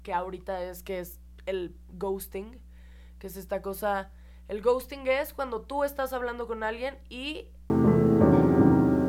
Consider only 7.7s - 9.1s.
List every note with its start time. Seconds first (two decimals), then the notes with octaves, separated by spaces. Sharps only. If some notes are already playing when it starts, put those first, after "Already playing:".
Already playing: E2 C3 E3 A3
7.84 E2 C3 E3 A3
8.20 E2 C3 D#3 F#3 C#4
8.56 E2 C3 D#3 F#3 C#4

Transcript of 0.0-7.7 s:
que ahorita es, que es el ghosting, que es esta cosa... El ghosting es cuando tú estás hablando con alguien y